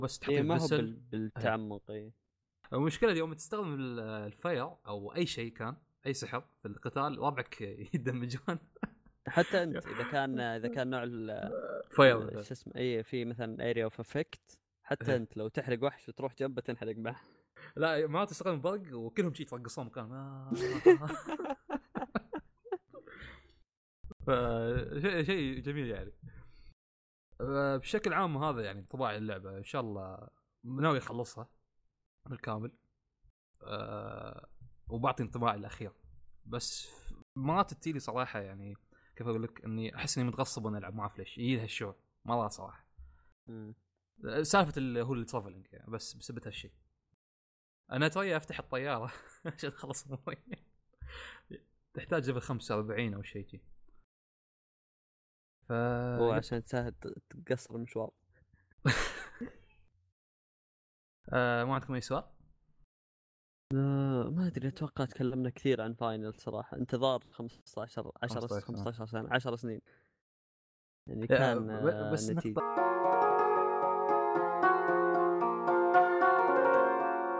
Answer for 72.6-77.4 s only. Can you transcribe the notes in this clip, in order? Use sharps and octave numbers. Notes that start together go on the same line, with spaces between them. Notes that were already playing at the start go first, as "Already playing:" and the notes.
Already playing: A#3 G#4
F#3 F4
F#3
A#4
G#4
F#3
G#4
F#3
F#3
F4 G#4
F3 F4
F4 F#4
F3
F4
A#3
F3 F4
F3 F4
F4 F#4
A#4
C#4
C5
A#4
A#3 C5
A#3